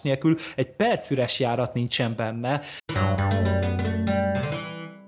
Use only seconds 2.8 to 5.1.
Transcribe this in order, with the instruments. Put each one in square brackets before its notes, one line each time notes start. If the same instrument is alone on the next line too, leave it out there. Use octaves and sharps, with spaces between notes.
[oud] E3
[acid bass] G2 [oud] F#3
[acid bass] G2 [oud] G3
[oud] A3
[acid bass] F#2
[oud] G3
B3
B3
A3
G3
C3
D3
E3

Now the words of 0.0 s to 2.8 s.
nélkül, egy percüres járat nincsen benne.